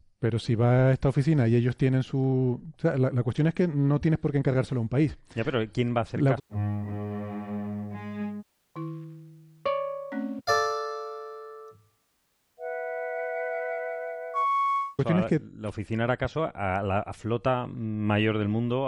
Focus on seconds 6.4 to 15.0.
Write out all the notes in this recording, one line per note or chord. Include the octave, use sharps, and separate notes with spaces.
G#2
G#2
G#3
D#3 E4
C#5 D5
A3 C4 C#4
A4 D5 F5
B4 E5 F#5
C#6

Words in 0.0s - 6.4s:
Pero si va a esta oficina y ellos tienen su... o sea, la, la cuestión es que no tienes por qué encargárselo a un país. Ya, pero ¿quién va a hacer La caso?